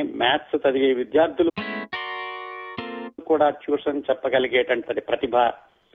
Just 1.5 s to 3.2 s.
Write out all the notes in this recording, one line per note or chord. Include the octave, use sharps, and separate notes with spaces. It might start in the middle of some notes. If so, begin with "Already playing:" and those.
G#3 A3 B3 C#4 E4
F#4 A#4 D5 C6
A#3 C4 F4 A4 A#4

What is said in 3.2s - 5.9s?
కూడా ట్యూషన్ చెప్పగలిగేటంతటి ప్రతిభ